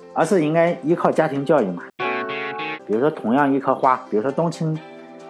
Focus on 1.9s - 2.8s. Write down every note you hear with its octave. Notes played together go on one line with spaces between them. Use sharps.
B2 A3 C#4 F#4
C#3
D#3